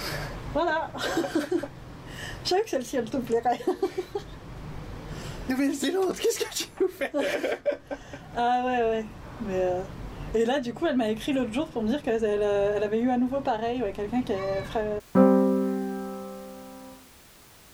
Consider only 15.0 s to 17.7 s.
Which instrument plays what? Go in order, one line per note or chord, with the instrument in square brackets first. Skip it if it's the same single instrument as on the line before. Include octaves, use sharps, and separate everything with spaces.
[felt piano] G3 C4